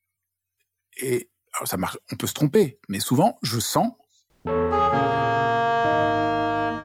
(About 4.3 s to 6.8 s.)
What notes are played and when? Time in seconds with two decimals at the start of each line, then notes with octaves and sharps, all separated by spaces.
4.45 E2 A4 C#5
4.72 G#4
4.92 A#2 C#3 A#3
5.84 G#1 D#4 D#5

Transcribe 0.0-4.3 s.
et alors ça marche, on peut se tromper, mais souvent je sens.